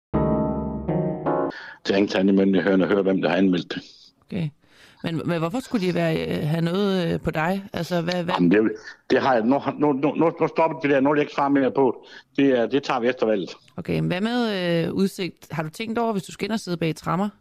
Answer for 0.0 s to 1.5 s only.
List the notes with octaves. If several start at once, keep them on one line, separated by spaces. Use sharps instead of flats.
C#2 D#3 G3 A3 E4 D#5
D#3 F3 F#3
C#4 D#4 F4 F#4 A4 B4